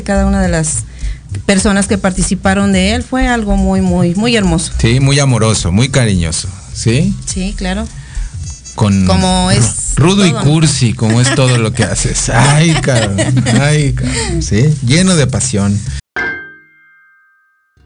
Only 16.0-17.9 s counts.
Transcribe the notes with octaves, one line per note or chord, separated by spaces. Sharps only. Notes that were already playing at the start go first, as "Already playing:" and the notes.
G6 C7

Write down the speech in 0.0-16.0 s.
cada una de las personas que participaron de él fue algo muy, muy, muy hermoso. Sí, muy amoroso, muy cariñoso, ¿sí? Sí, claro con como es rudo y cursi, como es todo lo que haces. Ay, cabrón, ay, cabrón, sí, lleno de pasión.